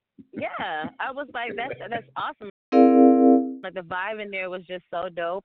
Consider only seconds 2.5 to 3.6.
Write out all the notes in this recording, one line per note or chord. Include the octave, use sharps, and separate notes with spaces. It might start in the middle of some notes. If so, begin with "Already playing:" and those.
C4 E4 G#4 A#4 D5 F5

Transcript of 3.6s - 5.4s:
Like the vibe in there was just so dope.